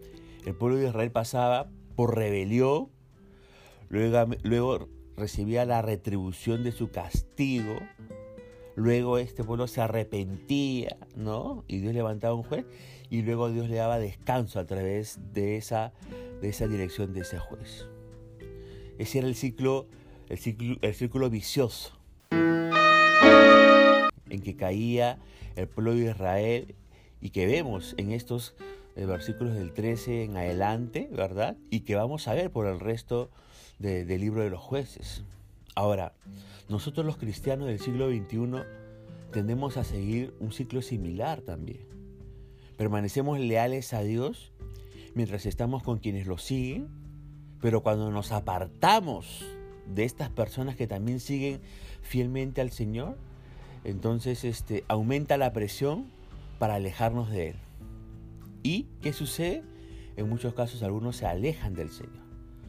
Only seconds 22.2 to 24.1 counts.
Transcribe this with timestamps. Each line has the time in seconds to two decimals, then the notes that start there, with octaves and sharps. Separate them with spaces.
22.32 E3
22.73 D#5
23.20 A3 C#4 D#4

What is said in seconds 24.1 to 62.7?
en que caía el pueblo de Israel y que vemos en estos eh, versículos del 13 en adelante, ¿verdad? Y que vamos a ver por el resto del libro de los jueces. Ahora, nosotros los cristianos del siglo XXI tendemos a seguir un ciclo similar también. Permanecemos leales a Dios mientras estamos con quienes lo siguen, pero cuando nos apartamos de estas personas que también siguen fielmente al Señor, entonces este, aumenta la presión para alejarnos de Él. ¿Y qué sucede? En muchos casos algunos se alejan del Señor.